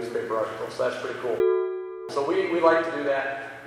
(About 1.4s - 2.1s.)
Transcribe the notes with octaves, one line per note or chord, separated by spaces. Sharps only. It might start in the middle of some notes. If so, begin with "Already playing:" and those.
Already playing: F#4 A4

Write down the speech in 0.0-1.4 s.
newspaper articles. So that's pretty cool.